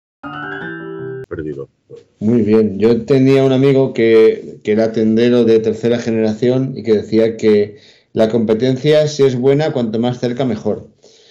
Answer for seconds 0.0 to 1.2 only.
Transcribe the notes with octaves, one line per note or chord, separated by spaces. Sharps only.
D3 D#6 F6
E6 F#6
G3 F6 G6
F#6 G#6
E3 G6 A6
G3
C3